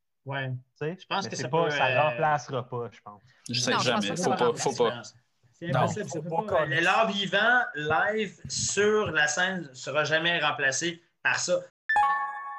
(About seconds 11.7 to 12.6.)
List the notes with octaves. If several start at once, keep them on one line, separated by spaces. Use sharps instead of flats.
A6
G#5
C#6